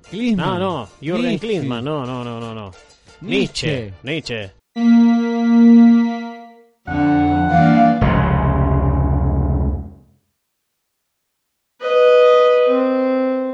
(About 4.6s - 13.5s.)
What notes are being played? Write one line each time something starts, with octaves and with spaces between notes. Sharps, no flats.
A#3 B6
F2 D3 F#5
G2 E3 A#3 D5 F5
F1 C#2 C#3 G#3
B4 D#5
C4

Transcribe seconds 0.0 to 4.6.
Klinsmann. No, no, Jürgen. Klinsmann, no, no, no, no, no. Nietzsche. Nietzsche.